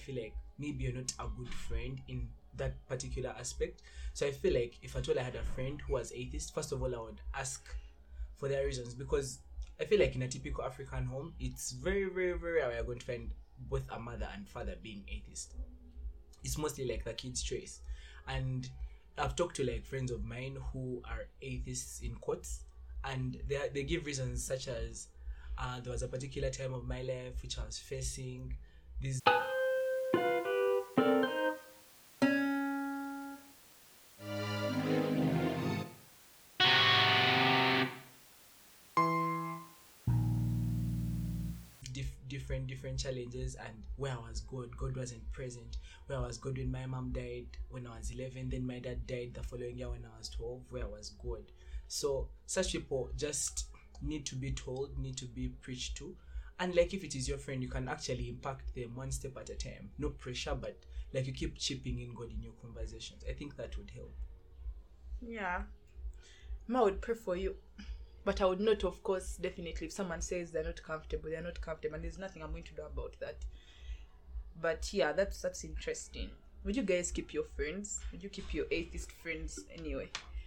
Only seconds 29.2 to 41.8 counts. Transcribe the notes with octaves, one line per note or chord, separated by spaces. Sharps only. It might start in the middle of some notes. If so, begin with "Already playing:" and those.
B4 G#5 A5 D#6
C5
F4 B4 F5
G4 B4
C4 A4 A#4 D5
D#4 C5
C#4
G#2 D5 B5 F6
D#3 G#3 B3 C4
E2 C3 D#3 F4
G#2 A5 D#6 C#7
C3 F#4
E3 C6
A#1 A#2 D#3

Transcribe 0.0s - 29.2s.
feel like maybe you're not a good friend in that particular aspect. So I feel like if at all I had a friend who was atheist, first of all I would ask for their reasons because I feel like in a typical African home, it's very, very, very rare you're going to find both a mother and father being atheist. It's mostly like the kid's choice. And I've talked to like friends of mine who are atheists in quotes, and they they give reasons such as uh, there was a particular time of my life which I was facing these